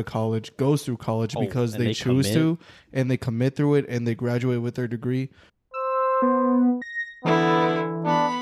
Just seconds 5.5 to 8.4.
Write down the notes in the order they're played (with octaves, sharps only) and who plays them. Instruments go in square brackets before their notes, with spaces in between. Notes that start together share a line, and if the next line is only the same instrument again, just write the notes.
[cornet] C5 [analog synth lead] E6
[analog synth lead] B3
A#6
[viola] D3 E4 [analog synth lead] E3 [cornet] B3
[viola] B3 B5 [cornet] D4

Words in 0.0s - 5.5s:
college, goes through college Oh, because they, they choose commit. to and they commit through it and they graduate with their degree.